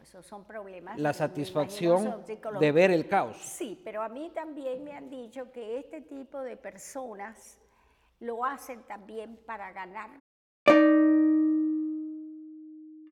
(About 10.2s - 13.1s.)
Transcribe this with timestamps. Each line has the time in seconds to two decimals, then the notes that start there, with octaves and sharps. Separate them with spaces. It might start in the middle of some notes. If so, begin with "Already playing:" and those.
10.68 D#4 D5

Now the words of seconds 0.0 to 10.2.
esos son problemas. La satisfacción de ver el caos. Sí, pero a mí también me han dicho que este tipo de personas lo hacen también para ganar